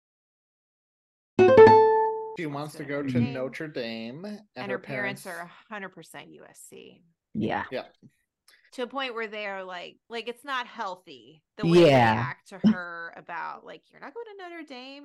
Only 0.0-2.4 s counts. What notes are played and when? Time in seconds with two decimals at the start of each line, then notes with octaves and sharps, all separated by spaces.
1.39 F#4
1.48 C5
1.57 A4
1.67 A5